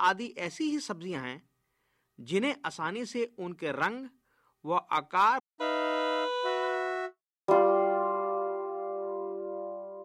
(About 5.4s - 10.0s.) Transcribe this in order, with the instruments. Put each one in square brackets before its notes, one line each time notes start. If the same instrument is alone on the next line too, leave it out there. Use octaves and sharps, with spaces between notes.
[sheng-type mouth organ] D#4 E5 F5 [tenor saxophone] B4
[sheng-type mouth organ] F#4 E5
[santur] G3 F4